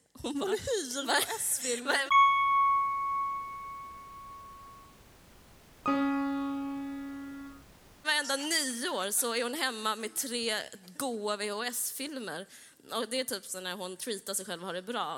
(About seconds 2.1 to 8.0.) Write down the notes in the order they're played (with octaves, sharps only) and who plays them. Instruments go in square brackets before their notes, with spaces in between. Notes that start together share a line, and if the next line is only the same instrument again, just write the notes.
[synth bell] C#6 C#7
[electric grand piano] C#4 D#6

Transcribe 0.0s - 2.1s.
Hon bara, hyr VHS-filmer.